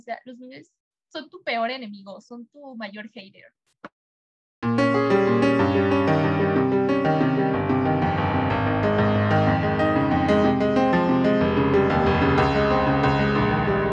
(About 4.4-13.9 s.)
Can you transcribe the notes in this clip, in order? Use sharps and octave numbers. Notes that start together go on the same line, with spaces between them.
A#2
C#4
G#4
G3
A#2
C#4
G2
G3
C#4
D#3
G2
G3
C3
G3
C#4
D#3
C3
G3
G1
C3
D#3
F2
G1
C3
G#1
D#3
G#3
G#2
G#1
D#3
F2
G#3
D#4
C#3
F2
G#3
C3
G#3
C4
F3
C3
G#3
F1
C#3
G3
D#2
F1
C#3
C#2
G#3
C4
C#3
C#2
G#3
A#1
D#3
G3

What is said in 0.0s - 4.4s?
sea, los bebés son tu peor enemigo, son tu mayor hater.